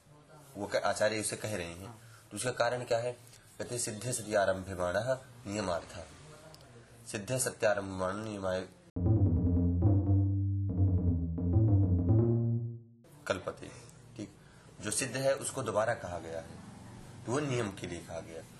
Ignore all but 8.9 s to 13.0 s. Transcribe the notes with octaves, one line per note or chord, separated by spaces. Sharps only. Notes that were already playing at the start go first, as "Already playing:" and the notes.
F2
A2
G2
E2
F2
F2
F2
A2
G2
G2
F2
G2
F2
F2
E2
F2
A2
G2
F2
F2
A2
A#2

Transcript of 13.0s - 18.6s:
कल्पते, ठीक? जो सिद्ध है, उसको दोबारा कहा गया है। तो वो नियम के लिए कहा गया